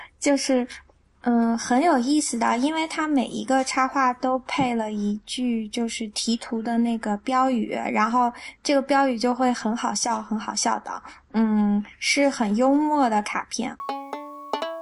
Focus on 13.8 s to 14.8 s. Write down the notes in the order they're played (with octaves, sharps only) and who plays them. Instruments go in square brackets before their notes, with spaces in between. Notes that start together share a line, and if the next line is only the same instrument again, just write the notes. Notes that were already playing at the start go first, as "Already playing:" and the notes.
Already playing: [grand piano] C#6
[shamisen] C#4
D4
D4
E4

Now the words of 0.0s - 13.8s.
就是，嗯，很有意思的，因为它每一个插画都配了一句就是题图的那个标语，然后这个标语就会很好笑，很好笑的，嗯，是很幽默的卡片。